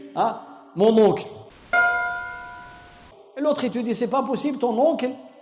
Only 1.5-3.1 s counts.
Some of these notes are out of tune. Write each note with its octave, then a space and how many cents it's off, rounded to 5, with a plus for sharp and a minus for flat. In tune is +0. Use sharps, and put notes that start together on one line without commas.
B4 +0 F5 +20